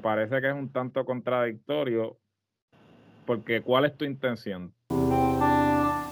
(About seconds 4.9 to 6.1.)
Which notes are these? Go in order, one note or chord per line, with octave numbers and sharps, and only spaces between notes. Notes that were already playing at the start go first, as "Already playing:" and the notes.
Already playing: E2 C3 E3
C4
D4